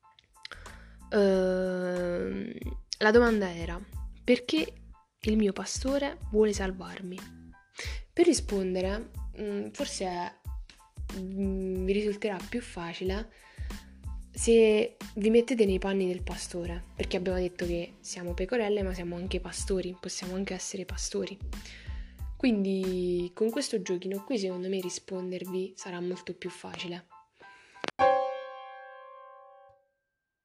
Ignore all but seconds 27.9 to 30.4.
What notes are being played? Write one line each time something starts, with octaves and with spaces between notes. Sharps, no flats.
C5 C#5 G5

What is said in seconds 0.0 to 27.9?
ehm, la domanda era perché il mio pastore vuole salvarmi? Per rispondere, mm, forse mm, vi risulterà più facile se vi mettete nei panni del pastore, perché abbiamo detto che siamo pecorelle ma siamo anche pastori, possiamo anche essere pastori. Quindi con questo giochino qui secondo me rispondervi sarà molto più facile.